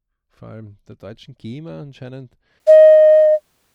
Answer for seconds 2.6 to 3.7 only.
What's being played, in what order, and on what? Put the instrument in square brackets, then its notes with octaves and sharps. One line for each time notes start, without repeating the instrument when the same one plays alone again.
[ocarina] D#5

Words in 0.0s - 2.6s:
vor allem der deutschen GEMA anscheinend